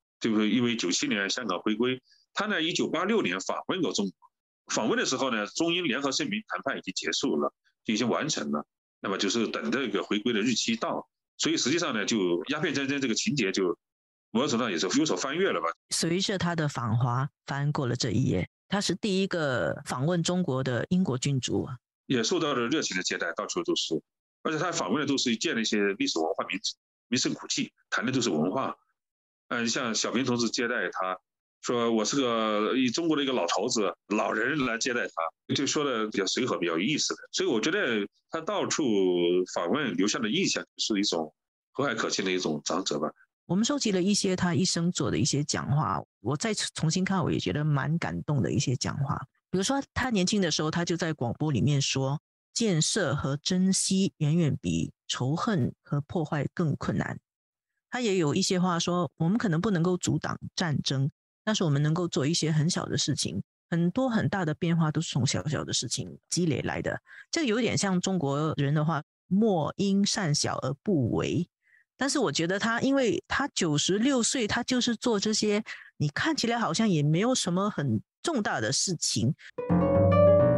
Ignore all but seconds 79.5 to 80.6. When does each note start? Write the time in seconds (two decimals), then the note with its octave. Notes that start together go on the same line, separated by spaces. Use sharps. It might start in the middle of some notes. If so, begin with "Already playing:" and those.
79.58 B4
79.69 F1
79.81 C#5
79.95 G2
80.11 D5
80.27 G#4
80.39 B1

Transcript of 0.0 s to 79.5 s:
对不对？因为九七年香港回归。他呢，一九八六年访问过中国，访问的时候呢，中英联合声明谈判已经结束了，已经完成了。那么就是等这个回归的日期到，所以实际上呢，就鸦片战争这个情节就某种程度上也是有所翻越了吧。随着他的访华翻过了这一页，他是第一个访问中国的英国君主啊，也受到了热情的接待，到处都是。而且他访问的都是建了一些历史文化名名胜古迹，谈的都是文化。嗯，像小平同志接待他，说我是个以中国的一个老头子、老人来接待他，就说的比较随和、比较有意思的。所以我觉得他到处访问留下的印象是一种和蔼可亲的一种长者吧。我们收集了一些他一生做的一些讲话，我再次重新看，我也觉得蛮感动的一些讲话。比如说他年轻的时候，他就在广播里面说：“建设和珍惜远远比仇恨和破坏更困难。”他也有一些话说，我们可能不能够阻挡战争，但是我们能够做一些很小的事情，很多很大的变化都是从小小的事情积累来的。这有点像中国人的话，莫因善小而不为。但是我觉得他，因为他九十六岁，他就是做这些，你看起来好像也没有什么很重大的事情，